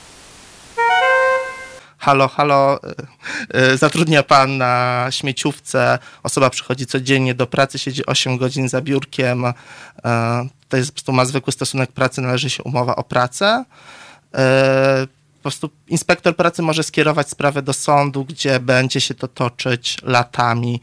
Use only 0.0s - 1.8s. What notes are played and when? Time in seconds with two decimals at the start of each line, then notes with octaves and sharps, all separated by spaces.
0.78 A#4
0.89 F#5
1.01 C5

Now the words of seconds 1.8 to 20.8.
halo, halo, e, e, zatrudnia Pan na śmieciówce, osoba przychodzi codziennie do pracy, siedzi 8 godzin za biurkiem, e, to jest po prostu ma zwykły stosunek pracy, należy się umowa o pracę po prostu inspektor pracy może skierować sprawę do sądu, gdzie będzie się to toczyć latami.